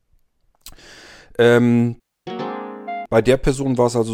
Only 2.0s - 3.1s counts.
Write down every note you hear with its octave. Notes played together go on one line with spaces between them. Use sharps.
F#3 A#3
G#3 C4 D4
F5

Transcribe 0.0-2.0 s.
Ähm,